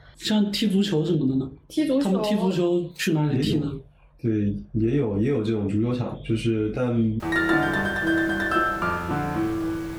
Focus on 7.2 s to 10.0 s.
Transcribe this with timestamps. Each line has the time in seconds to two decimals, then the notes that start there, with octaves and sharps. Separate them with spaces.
7.22 E2
7.32 A#6
7.36 F6 A6
7.49 D3 F3 F6 A6
7.63 G6
7.74 G2 A6
7.85 G6
7.96 A6
8.02 E3 G6
8.18 A6
8.29 G2 G6
8.40 A6
8.51 F3 E6 G6
8.82 F2 D6 F6
9.08 D3 F3
9.35 A2
9.61 E3